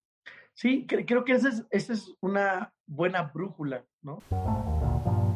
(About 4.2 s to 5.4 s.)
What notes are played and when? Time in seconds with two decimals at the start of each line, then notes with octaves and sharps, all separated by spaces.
4.31 F#2
4.44 A#1 G#2 D#3 A3
4.67 D#2
4.80 G#1 D2 A#2
5.05 G2 A#2 F3